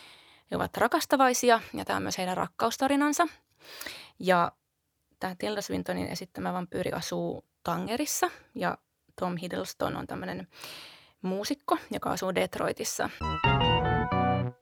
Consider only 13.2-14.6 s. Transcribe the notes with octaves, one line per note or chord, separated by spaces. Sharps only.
D#2 B5 E6
D#1 C2 F2 C3 C#4 G#4 F5 A#5
A1 D#2 A#2 B4 F#5 A#5
A4
F#2 B2 D5